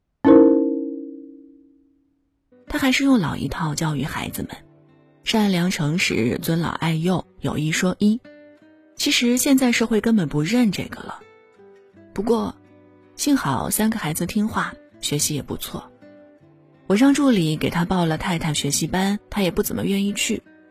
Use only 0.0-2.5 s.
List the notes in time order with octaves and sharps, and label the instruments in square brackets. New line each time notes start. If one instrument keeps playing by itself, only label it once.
[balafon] C#4 D#4 E4 A#4 C5